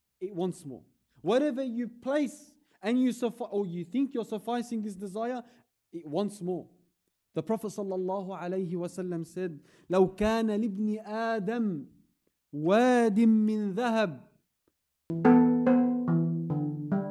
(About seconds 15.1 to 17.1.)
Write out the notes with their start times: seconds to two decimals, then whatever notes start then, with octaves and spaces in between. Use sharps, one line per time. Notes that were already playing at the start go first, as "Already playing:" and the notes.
Already playing: E3
15.25 B3 A4
15.67 B3 C5
16.08 E3
16.50 D3
16.92 G3